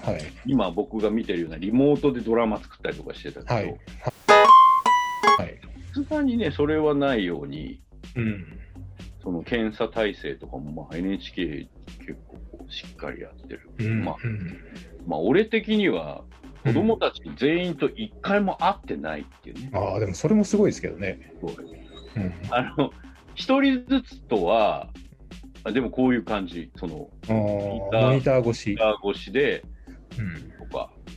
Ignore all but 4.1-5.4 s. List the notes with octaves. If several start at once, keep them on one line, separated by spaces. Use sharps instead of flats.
G#4 B4 D#5 A5
C6 C#6
B5
G#4 C#6